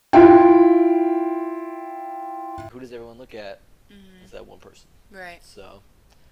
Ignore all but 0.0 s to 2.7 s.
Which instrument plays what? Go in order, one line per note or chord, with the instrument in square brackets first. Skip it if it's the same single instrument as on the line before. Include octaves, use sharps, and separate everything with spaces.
[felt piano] E4 F4 G5